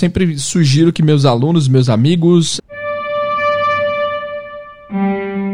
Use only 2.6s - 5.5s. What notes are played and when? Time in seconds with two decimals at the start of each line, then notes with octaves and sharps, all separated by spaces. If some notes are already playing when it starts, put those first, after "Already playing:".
2.73 D5
4.93 G3